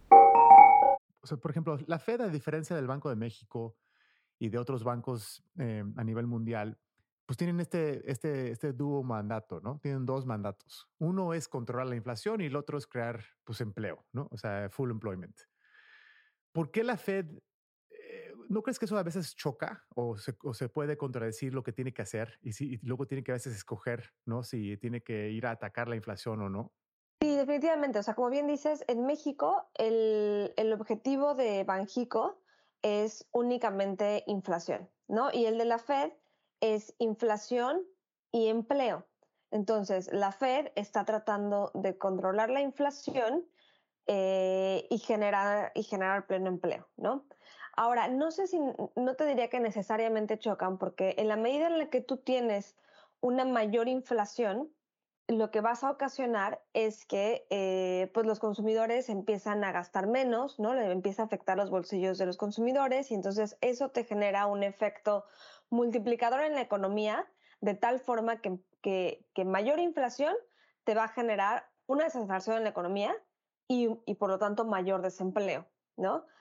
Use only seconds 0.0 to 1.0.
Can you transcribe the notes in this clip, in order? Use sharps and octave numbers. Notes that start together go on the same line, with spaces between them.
G4 A#4 C#5 G5
A#5
G5
G#5
C#5